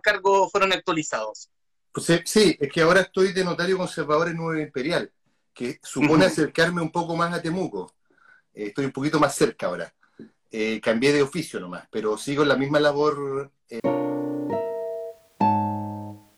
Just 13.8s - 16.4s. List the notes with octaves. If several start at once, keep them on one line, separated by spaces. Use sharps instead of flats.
C3 D4 F4 A4 A#4 C#5
A#4 E5
G#2 C#5 F#5 G#5 A5